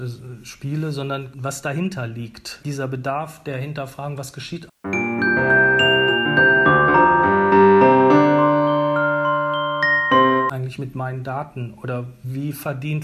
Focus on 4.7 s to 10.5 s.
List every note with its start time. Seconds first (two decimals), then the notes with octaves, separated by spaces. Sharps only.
4.84 G2
4.93 A#2 D7
5.18 G2 G6
5.27 A#2
5.36 C2 C3
5.50 G6
5.79 C2 C3 F7
6.08 A#2 F7
6.25 D3
6.36 C2 C3 G6
6.66 D2 D3 D6
6.88 D3
6.94 F2 F3 A#5
7.23 G2 G3 A#5
7.52 G2 G3 A#5
7.81 C3 C4 A#5
8.10 D3 D4 A#5
8.38 C6
8.67 G7
8.96 F6
9.25 C6
9.54 G7
9.83 A#6
10.11 C3 C4 C6